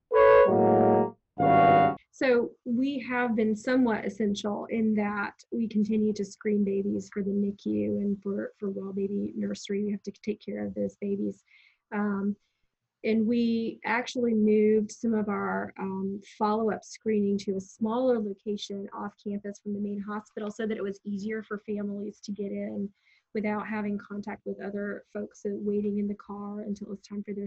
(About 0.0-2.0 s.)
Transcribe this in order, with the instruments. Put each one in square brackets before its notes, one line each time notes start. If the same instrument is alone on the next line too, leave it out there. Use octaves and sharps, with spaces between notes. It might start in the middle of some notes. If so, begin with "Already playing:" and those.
[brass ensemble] A4 B4 C#5
A2 F#3 G#3 A#3
G#1 C#2 G2 C#3 F#4 F5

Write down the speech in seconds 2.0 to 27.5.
So we have been somewhat essential in that we continue to screen babies for the NICU and for for well baby nursery. We have to take care of those babies. Um, and we actually moved some of our um, follow-up screening to a smaller location off campus from the main hospital so that it was easier for families to get in without having contact with other folks waiting in the car until it's time for their